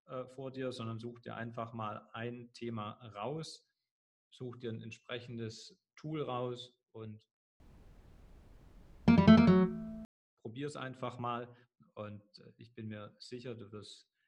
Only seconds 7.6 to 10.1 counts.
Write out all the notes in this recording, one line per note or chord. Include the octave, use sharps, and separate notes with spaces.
A#3
G3
A3
A#3
F#3